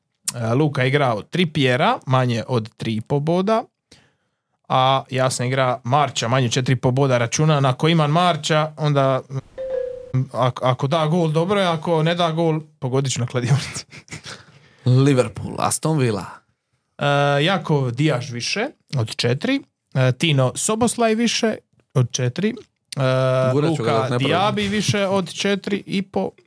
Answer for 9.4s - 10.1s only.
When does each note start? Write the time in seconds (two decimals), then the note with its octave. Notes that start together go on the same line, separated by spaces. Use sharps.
9.58 C5
9.70 C5
9.74 B4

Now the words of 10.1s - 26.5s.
ako, ako da gol, dobro je. Ako ne da gol, pogodit ću na kladionici. Liverpool, Aston Villa. E, Jakov Dijaš više od 4. E, Tino Soboslaj više od 4. Gurat ću ga dok Luka. Dijabi više od 4 i po.